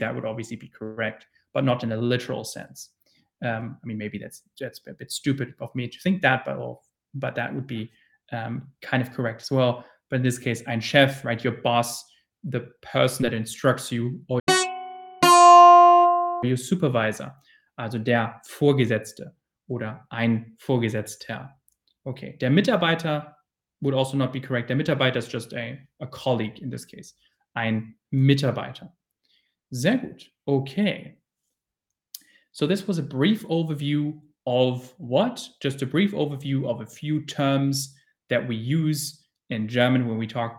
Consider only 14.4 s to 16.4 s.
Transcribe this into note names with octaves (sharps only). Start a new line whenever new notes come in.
F#4
F4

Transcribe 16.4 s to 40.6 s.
your supervisor, also der Vorgesetzte oder ein Vorgesetzter. Okay, der Mitarbeiter would also not be correct. Der Mitarbeiter is just a, a colleague in this case. Ein Mitarbeiter. Sehr gut. Okay. So this was a brief overview of what? Just a brief overview of a few terms that we use in German when we talk